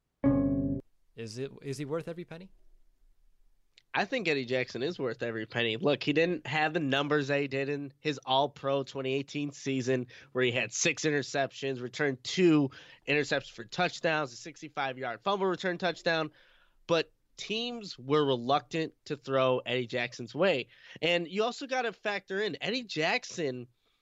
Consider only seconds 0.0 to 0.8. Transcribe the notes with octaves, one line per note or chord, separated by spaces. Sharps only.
G1 C3 C#4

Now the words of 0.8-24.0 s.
Is it is he worth every penny? I think Eddie Jackson is worth every penny. Look, he didn't have the numbers he did in his All Pro 2018 season, where he had six interceptions, returned two interceptions for touchdowns, a 65 yard fumble return touchdown. But teams were reluctant to throw Eddie Jackson's way. And you also got to factor in Eddie Jackson,